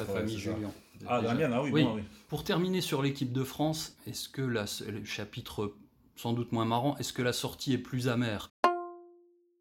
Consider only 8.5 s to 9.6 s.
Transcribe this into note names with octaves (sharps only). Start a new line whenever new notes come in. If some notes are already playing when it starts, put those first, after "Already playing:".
F4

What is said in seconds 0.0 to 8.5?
la famille Julien. Ah, la mienne, ah oui, oui. oui. Pour terminer sur l'équipe de France, est-ce que la, le chapitre sans doute moins marrant, est-ce que la sortie est plus amère?